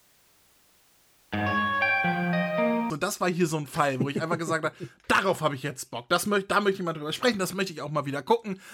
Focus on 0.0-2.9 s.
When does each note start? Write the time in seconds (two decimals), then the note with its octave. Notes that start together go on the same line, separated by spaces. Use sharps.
1.33 G#2
1.46 C#5
1.82 G5
2.04 F3
2.33 D#5
2.58 A#3